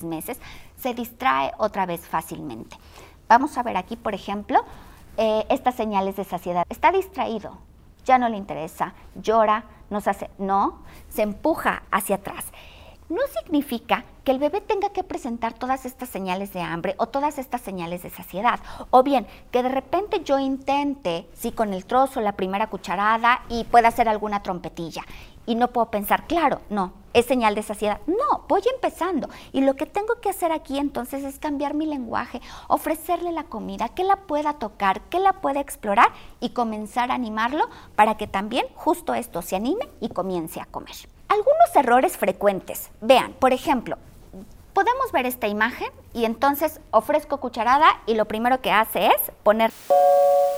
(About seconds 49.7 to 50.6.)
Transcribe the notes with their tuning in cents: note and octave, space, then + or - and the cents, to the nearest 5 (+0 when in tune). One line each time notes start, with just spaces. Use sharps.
C#5 +30 F#5 -40